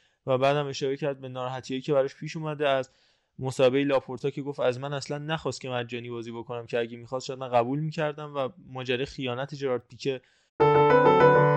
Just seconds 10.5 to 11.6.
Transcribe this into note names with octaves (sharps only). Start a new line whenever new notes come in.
D3 A4
D3 A4
C4 B4
F#3 A4
D3 B4
D3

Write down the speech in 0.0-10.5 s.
و بعدم اشاره کرد به ناراحتیایی که براش پیش اومده. از مسابقه لاپورتا که گفت از من اصلا نخواست که مجانی بازی بکنم که اگه می‌خواست شاید من قبول می‌کردم و ماجرای خیانت جرارد پیکه